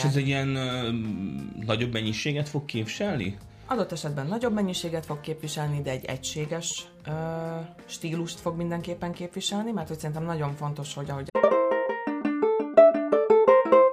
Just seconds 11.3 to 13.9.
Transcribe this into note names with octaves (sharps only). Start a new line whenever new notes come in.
A#4 C5
D5
E4 C5
A#4
A#4
D4
D4
A4
D4
D4 E5
D4
A4 D5
A4
A#4 C5
E4
C5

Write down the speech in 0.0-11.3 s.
ez egy ilyen ö, nagyobb mennyiséget fog képviselni? Adott esetben nagyobb mennyiséget fog képviselni, de egy egységes ö, stílust fog mindenképpen képviselni, mert hogy szerintem nagyon fontos, hogy ahogy